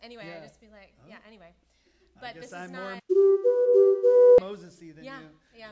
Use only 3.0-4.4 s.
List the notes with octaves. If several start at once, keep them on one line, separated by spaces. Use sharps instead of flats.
F#4
G4
B4
G4
B4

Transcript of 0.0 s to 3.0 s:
Anyway, Yeah. I'd just be like, oh. yeah. Anyway, but this I'm is more not.